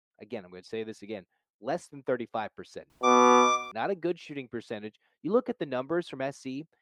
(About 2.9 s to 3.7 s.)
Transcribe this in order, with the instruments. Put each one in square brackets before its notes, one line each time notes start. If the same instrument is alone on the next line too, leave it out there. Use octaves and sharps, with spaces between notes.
[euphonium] B2 [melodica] D6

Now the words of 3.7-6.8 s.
Not a good shooting percentage. You look at the numbers from SC,